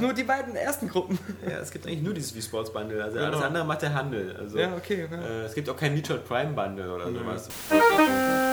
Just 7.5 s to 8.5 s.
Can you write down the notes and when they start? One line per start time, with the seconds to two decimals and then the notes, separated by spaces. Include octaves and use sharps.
7.70 G2 D#4
7.79 A#4
7.89 D#3 G3 G4
7.98 D#4
8.07 G2 C4
8.25 D#3 G3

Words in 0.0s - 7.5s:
nur die beiden ersten Gruppen. Ja, es gibt eigentlich nur dieses Wii Sports Bundle. Also Genau. alles andere macht der Handel. Also, Ja, okay. Ja. äh, es gibt auch kein Metroid Prime Bundle oder sowas.